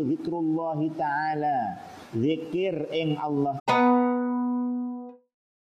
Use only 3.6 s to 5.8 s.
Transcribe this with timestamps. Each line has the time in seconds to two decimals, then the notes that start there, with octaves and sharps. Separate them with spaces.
3.68 B3 B4 F#5 A#5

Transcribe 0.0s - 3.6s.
zikrullah taala. Zikir ing Allah